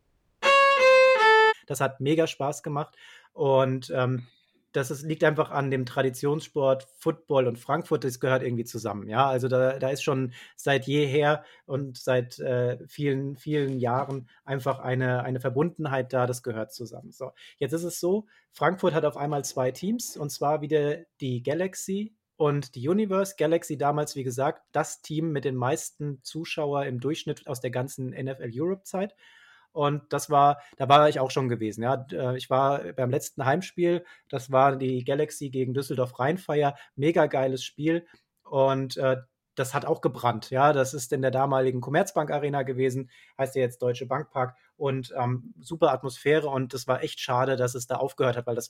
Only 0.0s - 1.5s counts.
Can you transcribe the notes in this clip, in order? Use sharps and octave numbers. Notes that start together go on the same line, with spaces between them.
C#5
C5
A4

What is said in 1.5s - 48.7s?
Das hat mega Spaß gemacht. Und ähm, das ist, liegt einfach an dem Traditionssport Football und Frankfurt, das gehört irgendwie zusammen. Ja, also da, da ist schon seit jeher und seit äh, vielen, vielen Jahren einfach eine, eine Verbundenheit da, das gehört zusammen. So, jetzt ist es so, Frankfurt hat auf einmal zwei Teams und zwar wieder die Galaxy und die Universe Galaxy damals, wie gesagt, das Team mit den meisten Zuschauer im Durchschnitt aus der ganzen NFL Europe Zeit. Und das war, da war ich auch schon gewesen. Ja, äh, ich war beim letzten Heimspiel. Das war die Galaxy gegen Düsseldorf Rheinfeier. Mega geiles Spiel. Und äh, das hat auch gebrannt. Ja, das ist in der damaligen Commerzbank Arena gewesen, heißt ja jetzt Deutsche Bankpark und ähm, super Atmosphäre und es war echt schade, dass es da aufgehört hat, weil das